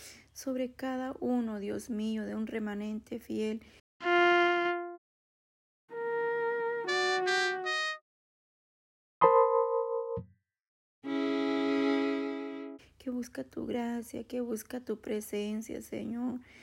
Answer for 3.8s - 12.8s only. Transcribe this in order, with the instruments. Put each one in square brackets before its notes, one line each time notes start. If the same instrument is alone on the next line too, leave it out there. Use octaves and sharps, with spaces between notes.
[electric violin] F4
[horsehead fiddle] A#4
[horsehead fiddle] F#4 [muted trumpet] D5
[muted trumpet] G4
D#5
[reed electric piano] A#4 C5 A5 B5 C6 D#6
[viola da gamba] C#4 E4 G#4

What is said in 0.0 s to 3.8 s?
sobre cada uno, Dios mío, de un remanente fiel